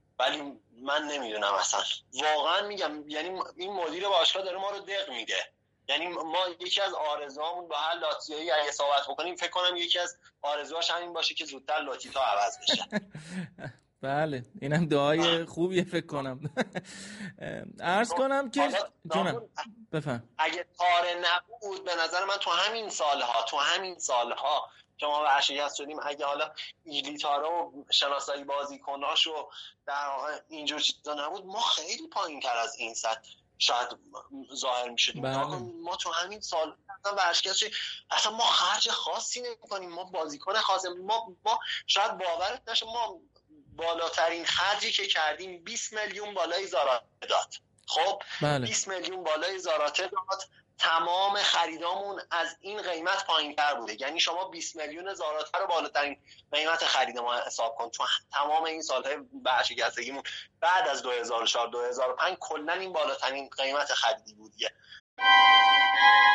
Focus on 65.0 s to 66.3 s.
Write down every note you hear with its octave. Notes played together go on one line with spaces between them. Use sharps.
G5 B5 C6 G6
G#5 B5 C6 A#6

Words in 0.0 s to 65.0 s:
ولی من نمی‌دونم اصلا. واقعا میگم یعنی این مدیر باشگاه داره ما رو دق میده. یعنی ما یکی از آرزوهامون با هر لاتزیویی اگه صحبت بکنیم فکر کنم یکی از آرزوهاش همین باشه که زودتر لاتیتا عوض بشه. بله اینم دعای خوبیه فکر کنم. عرض کنم که جونم بفهم. اگه تاره نبود به نظر من تو همین سالها تو همین سالها که ما ورشکست شدیم اگه حالا ایلیتارا و شناسایی بازیکناش و در اینجور چیزا نبود ما خیلی پایین تر از این سطح شاید ظاهر می شدیم بله. ما تو همین سال اصلا ورشکست اصلا ما خرج خاصی نمی کنیم ما بازیکن خاص. ما, ما شاید باورت نشه ما بالاترین خرجی که کردیم 20 میلیون بالای زاراته داد. خب؟ بله. 20 میلیون بالای زاراته داد. تمام خریدامون از این قیمت پایین تر بوده. یعنی شما 20 میلیون زاراته رو بالاترین قیمت خرید ما حساب کن. تو تمام این سالهای برشکستگیمون بعد از 2004 2005 کلا این بالاترین قیمت خریدی بود یه